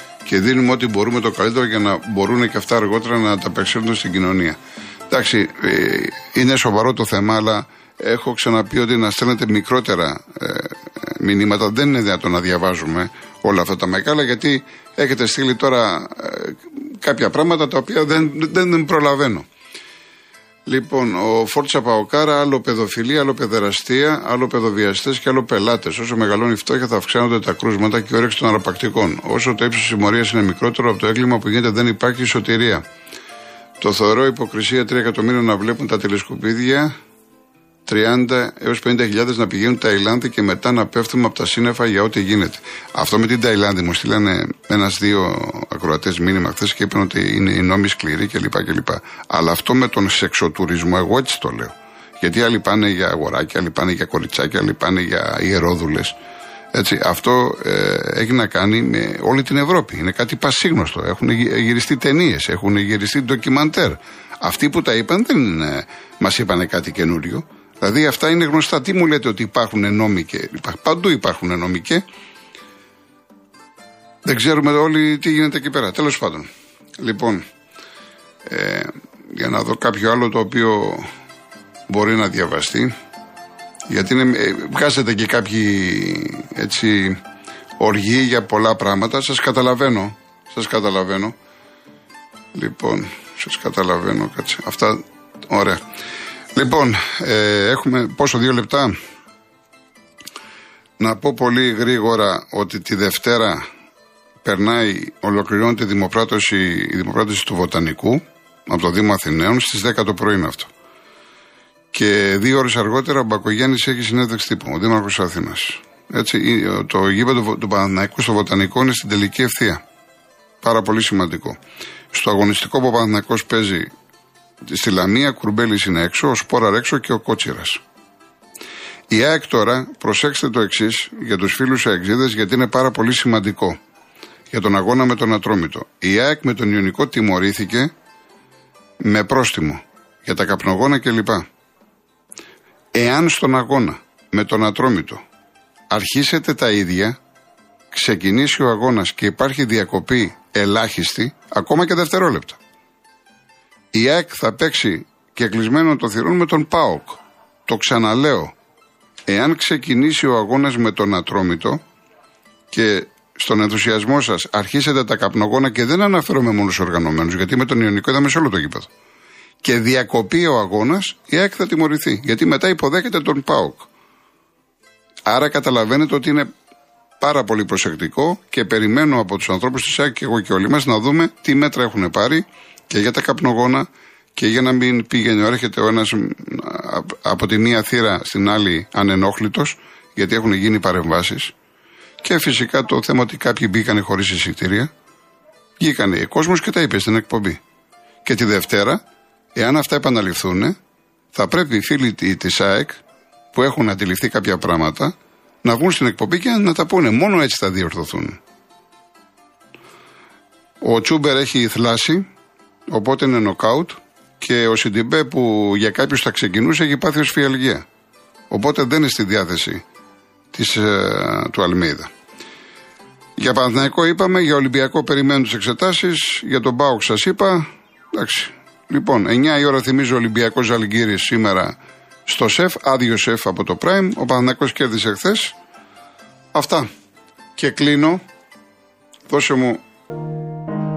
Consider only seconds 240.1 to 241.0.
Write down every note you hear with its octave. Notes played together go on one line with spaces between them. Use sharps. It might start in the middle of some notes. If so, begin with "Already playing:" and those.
Already playing: D#3 A#3 F4 A#4
D#3 G#3 D#4